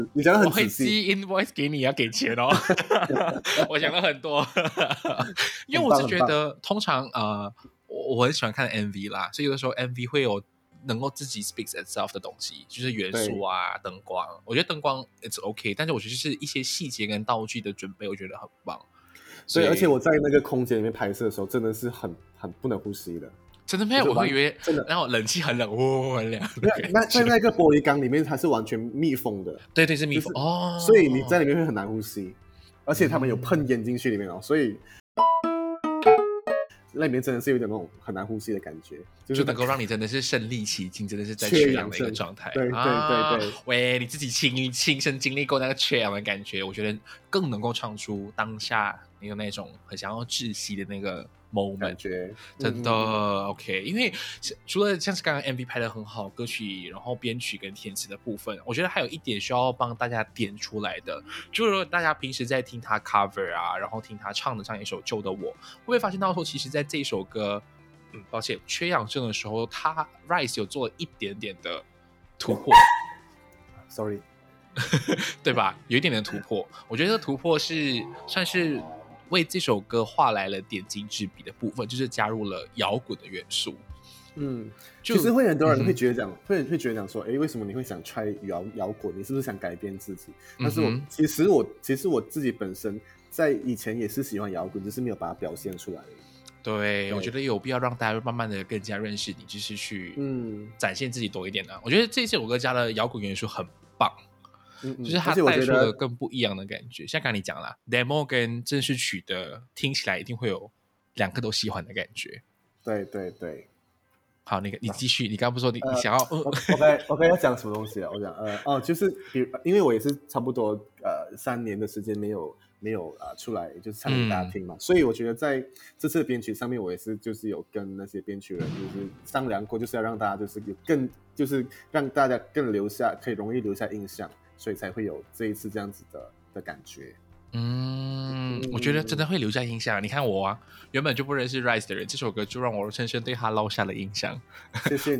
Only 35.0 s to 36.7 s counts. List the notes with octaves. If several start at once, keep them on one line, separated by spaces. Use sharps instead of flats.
E5 B5
E4
D#4
A4 F#5 G#5
G#4
C#5 D#5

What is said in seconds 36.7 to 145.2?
那里面真的是有点那种很难呼吸的感觉，就能够让你真的是身临其境，真的是在缺氧的一个状态。对对对对，喂，你自己亲亲身经历过那个缺氧的感觉，我觉得更能够唱出当下你有那种很想要窒息的那个。Moment 觉 真的 OK，因为 除了像是刚刚 MV 拍的很好，歌曲然后编曲跟填词的部分，我觉得还有一点需要帮大家点出来的，就是说大家平时在听他 cover 啊，然后听他唱的这样一首《旧的我》，会不会发现到说，其实在这首歌，嗯，抱歉，缺氧症的时候，他 Rise 有做了一点点的 突破，Sorry，对吧？有一点点突破，我觉得突破是算是。为这首歌画来了点睛之笔的部分，就是加入了摇滚的元素。嗯，其实会很多人会觉得讲，会会觉得讲说，哎，为什么你会想 try 摇摇滚？你是不是想改变自己？但是我其实我其实我自己本身在以前也是喜欢摇滚，只是没有把它表现出来。对，我觉得有必要让大家慢慢的更加认识你，就是去嗯展现自己多一点呢。我觉得这首歌加了摇滚元素很棒。就是它带出了更不一样的感觉，像刚才你讲啦，demo 跟正式曲的听起来一定会有 两个都喜欢的感觉。对对对，好，那个你继续，你刚不说你你想要？OK OK，要讲什么东西啊？我讲呃哦，就是比如因为我也是差不多呃三年的时间没有没有啊出来就是唱给大家听嘛，所以我觉得在这次编曲上面，我也是就是有跟那些编曲人就是商量过，就是要让大家就是有更就是让大家更留下可以容易留下印象。所以才会有这一次这样子的的感觉。嗯，我觉得真的会留下印象。你看我啊，原本就不认识 Rise 的人，这首歌就让我深深对他烙下了印象。谢谢你。